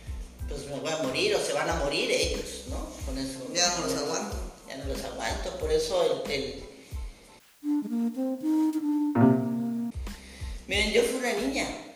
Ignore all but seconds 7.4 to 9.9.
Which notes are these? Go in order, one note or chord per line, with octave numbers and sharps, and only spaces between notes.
D4
G#3
A#3
C4
D#4
D#4
D4
A#2
C3 A#3